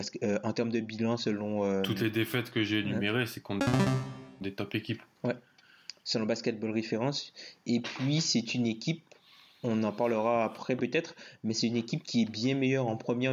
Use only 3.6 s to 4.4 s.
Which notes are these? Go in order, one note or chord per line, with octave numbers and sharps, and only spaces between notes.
C#4
B2
C3
G3
C3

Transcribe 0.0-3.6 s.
euh, en termes de bilan selon euh, toutes les défaites que j'ai énumérées, c'est contre